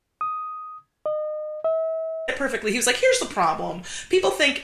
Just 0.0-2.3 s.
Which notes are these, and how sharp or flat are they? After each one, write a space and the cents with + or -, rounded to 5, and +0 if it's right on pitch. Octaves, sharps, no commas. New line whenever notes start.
D#6 +5
D#5 -30
E5 -35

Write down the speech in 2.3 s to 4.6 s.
it perfectly. He was like, "Here's the problem: people think